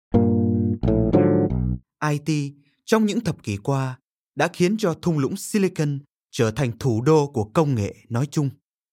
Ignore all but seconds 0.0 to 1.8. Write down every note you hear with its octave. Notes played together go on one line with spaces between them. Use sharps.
G2 A#2 A#3
A#1 A2
G#2 D3 F3 F#3
B1